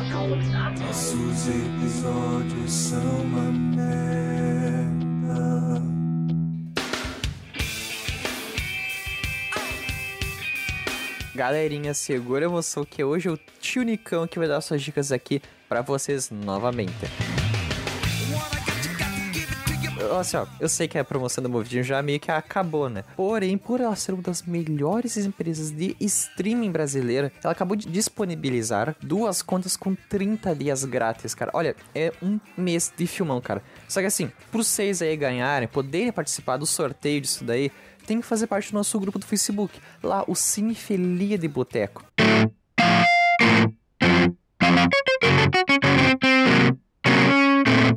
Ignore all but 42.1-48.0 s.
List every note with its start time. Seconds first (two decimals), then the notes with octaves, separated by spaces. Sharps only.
42.19 A2 F#3 A3
42.79 A2 F3 A#3 F5
43.41 A2 F3 A#3
44.02 F#2 F3 C4
44.62 F#2 F3 C4 F5
44.77 F5
44.93 C#5
45.08 C5
45.23 F#2 C#3 F#3 A#4
45.38 A4
45.54 F#4
45.69 C#4
45.84 F#2 C#3 F#3 C#4
45.98 C4
46.23 C4
46.46 C3 F#3 A#3
47.06 C3 F#3 A#3 C#4
47.66 A#2 A3 C4